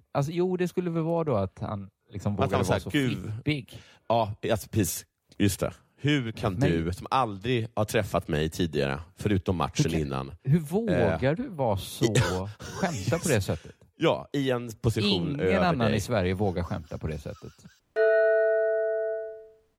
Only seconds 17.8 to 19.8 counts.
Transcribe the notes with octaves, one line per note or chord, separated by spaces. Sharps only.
A4 E5 F#6 A#6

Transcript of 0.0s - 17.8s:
Alltså jo, det skulle väl vara då att han liksom Att han vågade var vara så "Gud." flippig. Ja, alltså, precis. Just det. Hur kan Men- du, som aldrig har träffat mig tidigare, förutom matchen Hur kan- innan, Hur vågar Eh. du vara så, skämta på det sättet? ja, i en position Ingen över annan dig, i Sverige vågar skämta på det sättet.